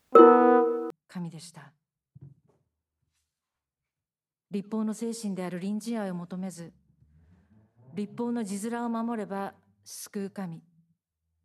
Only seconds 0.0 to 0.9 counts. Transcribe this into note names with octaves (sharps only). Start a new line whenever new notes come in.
B3 E4 A#4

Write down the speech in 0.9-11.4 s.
神でした。立法の精神である臨時愛を求めず、立法の字面を守れば救う神。